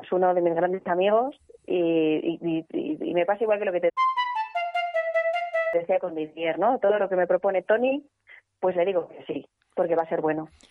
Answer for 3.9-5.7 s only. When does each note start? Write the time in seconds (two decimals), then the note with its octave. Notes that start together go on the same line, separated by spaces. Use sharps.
3.97 C6
4.17 B5
4.35 A5
4.55 F5
4.74 F5
4.94 E5
5.14 E5
5.33 F5
5.53 E5